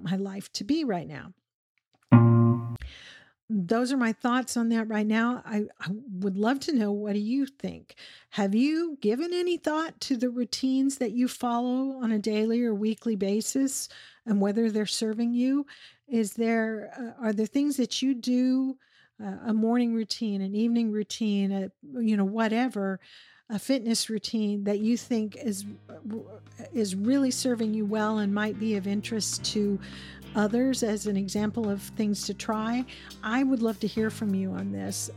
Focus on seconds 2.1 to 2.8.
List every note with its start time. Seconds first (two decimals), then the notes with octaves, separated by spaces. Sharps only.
2.13 A#2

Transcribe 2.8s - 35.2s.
Those are my thoughts on that right now. I, I would love to know what do you think? Have you given any thought to the routines that you follow on a daily or weekly basis and whether they're serving you? Is there uh, are there things that you do uh, a morning routine, an evening routine, a, you know, whatever a fitness routine that you think is is really serving you well and might be of interest to others as an example of things to try, I would love to hear from you on this.